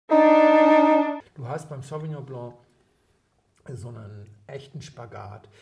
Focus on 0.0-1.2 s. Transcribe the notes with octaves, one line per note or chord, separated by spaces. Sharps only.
D4 D#4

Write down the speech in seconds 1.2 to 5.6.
du hast beim Sauvignon Blanc so einen echten Spagat.